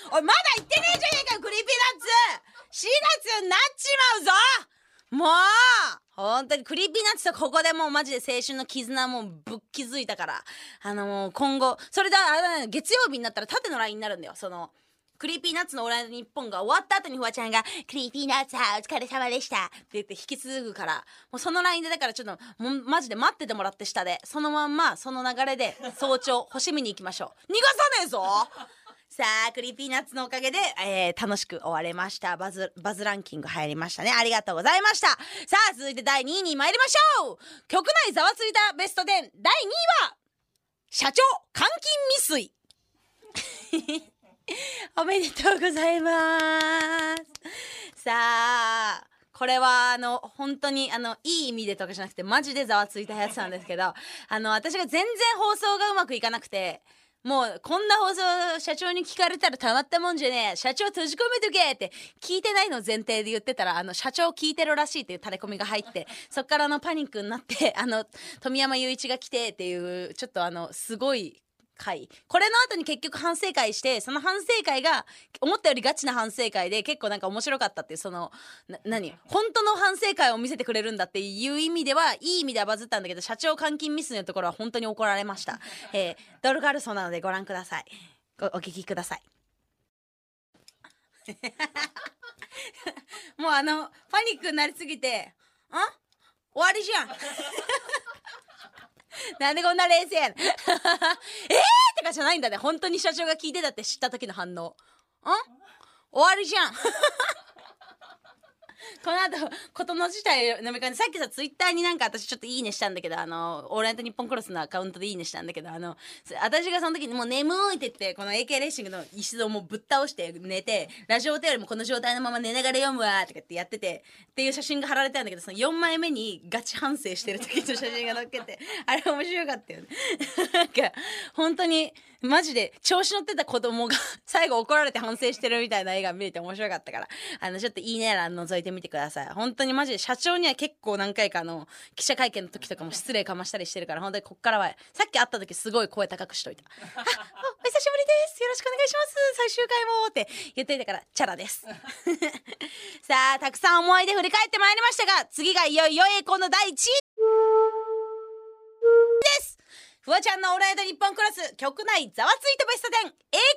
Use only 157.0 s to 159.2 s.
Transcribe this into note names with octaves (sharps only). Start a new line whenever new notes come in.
A4
A#4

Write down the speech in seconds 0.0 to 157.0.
おい、まだ行ってねえじゃねえかよ Creepy Nuts !4 月になっちまうぞもう 本当に Creepy Nuts とここでもうマジで青春の絆もうぶっ築いたから。あのもう今後、それであれ月曜日になったら縦のラインになるんだよ。その、Creepy Nuts のオールナイトニッポンが終わった後にフワちゃんが、 Creepy Nuts はお疲れ様でしたって言って引き継ぐから、もうそのラインでだからちょっと、もうマジで待っててもらって下で、そのまんま、その流れで早朝、星見に行きましょう。逃がさねえぞ さあ、 Creepy Nuts のおかげで、えー、楽しく終われました。バズ、バズランキング入りましたね。ありがとうございました。さ あ、続いて第2位に参りましょう 局内ざわついたベスト10第2位 は、社長、監禁未遂。おめでとうございます。さあ、これは、あの、本当に、あの、いい意味でとかじゃなくて、マジでざわついたやつなんですけど、あの、私が全然放送がうまくいかなくて、もう、こんな放送、社長に聞かれたらたまったもんじゃねえ。社長閉じ込めとけって聞いてないの前提で言ってたら、あの、社長聞いてるらしいっていうタレコミが入って、 そっからあの、パニックになって、あの、富山雄一が来てっていう、ちょっとあの、すごい、会これの後に結局反省会してその反省会が思ったよりガチな反省会で結構なんか面白かったっていうそのな何？本当の反省会を見せてくれるんだっていう意味ではいい意味ではバズったんだけど社長監禁ミスのところは本当に怒られました、えー、ドルガルソなのでご覧ください。ごお聞きください。もうあのパニックになりすぎて「あ？終わりじゃん」なんでこんな冷静やん。えーとかじゃないんだね。本当に社長が聞いてたって知った時の反応。ん終わりじゃん。この後、ことの自体飲み会で、さっきさ、ツイッターになんか私ちょっといいねしたんだけど、あの、オールナイトニッポンクロスのアカウントでいいねしたんだけど、あの、私がその時にもう眠いって言って、この AK レーシングの石をもぶっ倒して寝て、ラジオテレビもこの状態のまま寝ながら読むわとかってやってて、っていう写真が貼られたんだけど、その4枚目にガチ反省してる時の写真が載っけて、あれ面白かったよね。なんか、本当に、マジで調子乗ってた子供が 最後怒られて反省してるみたいな映画見れて面白かったから、あの、ちょっといいね欄覗いてみてください。本当にマジで社長には結構何回かあの、記者会見の時とかも失礼かましたりしてるから、本当にこっからは、さっき会った時すごい声高くしといた。あ、お久しぶりです。よろしくお願いします。最終回もって言っていたから、チャラです。さあ、たくさん思い出振り返ってまいりましたが、次がいよいよ栄光の第1位で